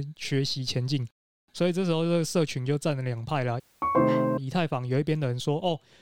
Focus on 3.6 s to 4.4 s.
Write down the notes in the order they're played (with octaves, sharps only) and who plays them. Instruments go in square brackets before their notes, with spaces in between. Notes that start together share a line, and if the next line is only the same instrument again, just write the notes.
[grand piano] C#6
[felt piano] C3 D#3 A3 [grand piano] C5 C6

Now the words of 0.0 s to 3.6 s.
学习前进。所以这时候这个社群就站了两派了。